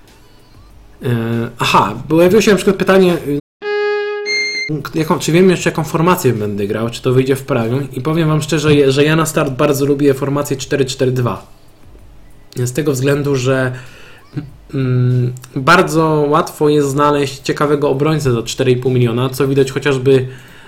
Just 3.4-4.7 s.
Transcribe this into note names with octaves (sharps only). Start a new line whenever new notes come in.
G#4
C7